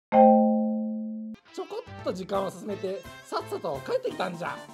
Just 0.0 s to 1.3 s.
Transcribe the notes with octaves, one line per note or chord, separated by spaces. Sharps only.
A3 C5 D#5 G5